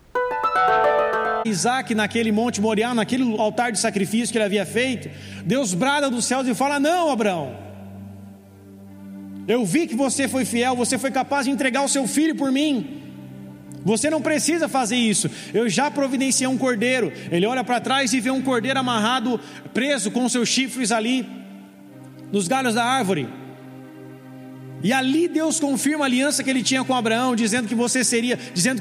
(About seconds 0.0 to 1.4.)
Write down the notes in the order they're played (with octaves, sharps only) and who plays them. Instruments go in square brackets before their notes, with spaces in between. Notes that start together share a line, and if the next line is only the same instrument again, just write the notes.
[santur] B4
A5
E6
F#5
A3
D5
D#5
A3
F5